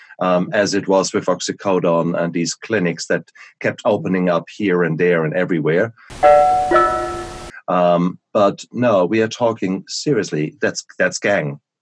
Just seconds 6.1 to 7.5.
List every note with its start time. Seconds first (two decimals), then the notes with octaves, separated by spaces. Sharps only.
6.23 A#4 D5 F#5
6.71 F4 C5 D#5 E6